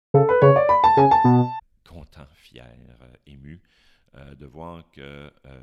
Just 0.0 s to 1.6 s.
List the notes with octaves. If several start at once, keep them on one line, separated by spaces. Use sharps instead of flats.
C#3 A4
B4
C#3 C#5
D5
B5
A5
C#3 G#5
A5
B2